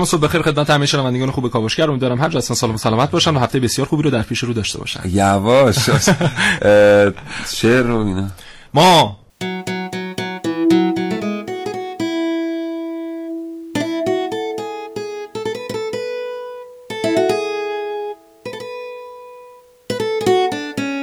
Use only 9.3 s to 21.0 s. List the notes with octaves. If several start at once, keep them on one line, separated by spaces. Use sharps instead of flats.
F#3
F#3
F#3
F#3
E3
F#3
F#3
A3
G#3
F#4
G#4
F#4
E4
D4
E4
F#4
A4
G#4
G#4
A4
A4
B4
B4
A4
B4
A4
E4
F#4
G#4
B4
A4
B4
B4
A4
G#4
F#4
D4
C#4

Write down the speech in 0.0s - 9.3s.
صبح بخیر خدمت همه شنوندگان خوب کاوشگر. امیدوارم هر جا سالم و سلامت باشن و هفته بسیار خوبی رو در پیش رو داشته باشن. یواش شعر رو اینا. ما